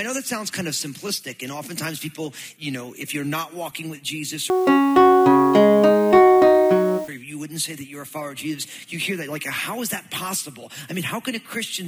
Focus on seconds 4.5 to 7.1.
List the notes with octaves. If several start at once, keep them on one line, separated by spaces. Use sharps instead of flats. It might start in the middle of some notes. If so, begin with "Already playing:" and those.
Already playing: F#4
C#4
F#4
C#3
G#3
D#4
F#4
D#4
F#3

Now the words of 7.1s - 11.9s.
or you wouldn't say that you're a follower of Jesus, you hear that, like, how is that possible? I mean, how can a Christian